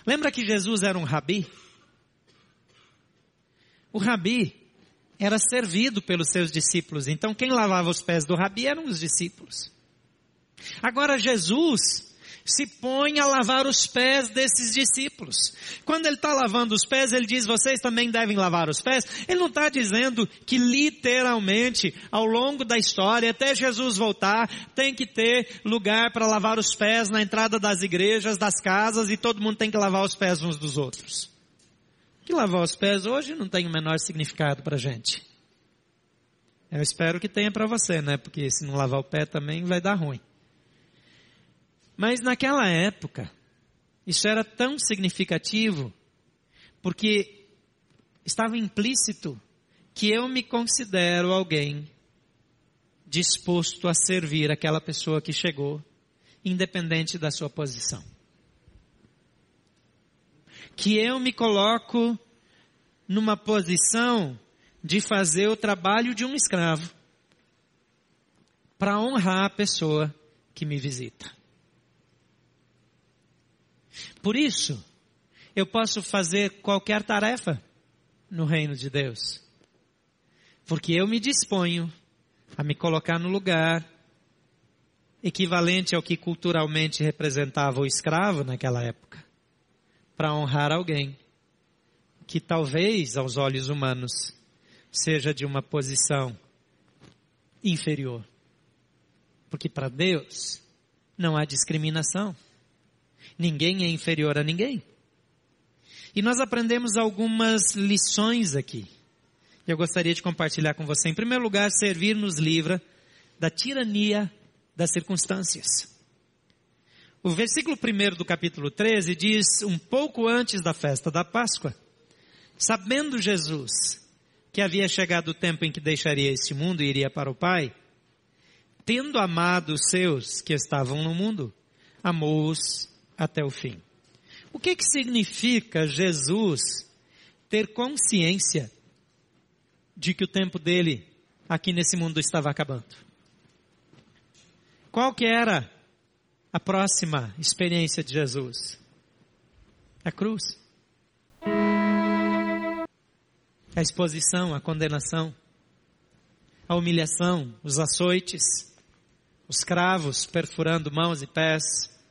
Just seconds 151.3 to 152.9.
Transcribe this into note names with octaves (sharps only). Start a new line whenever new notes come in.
G#3 E4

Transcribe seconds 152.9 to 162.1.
A exposição, a condenação, a humilhação, os açoites, os cravos perfurando mãos e pés,